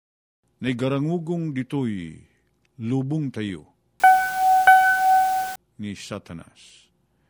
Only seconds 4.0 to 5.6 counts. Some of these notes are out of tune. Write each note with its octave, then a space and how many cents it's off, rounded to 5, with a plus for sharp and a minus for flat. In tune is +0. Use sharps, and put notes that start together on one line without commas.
F#5 +30
F#5 +35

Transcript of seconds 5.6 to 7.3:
ni Satanas.